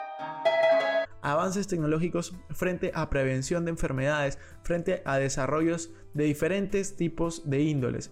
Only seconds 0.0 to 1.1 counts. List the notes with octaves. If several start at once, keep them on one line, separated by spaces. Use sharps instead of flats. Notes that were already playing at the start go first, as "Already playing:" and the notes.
Already playing: D#5 G5
D#3 A#3 C#4
A#2 E5 G#5
E5 G#5
G#3 C#4
C#5 E5